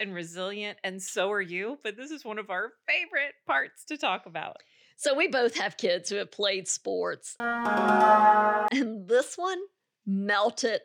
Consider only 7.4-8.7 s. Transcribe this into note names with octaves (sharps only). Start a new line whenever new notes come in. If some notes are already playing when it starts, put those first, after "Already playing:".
Already playing: A#3
G#3
F#3
G#3
G#3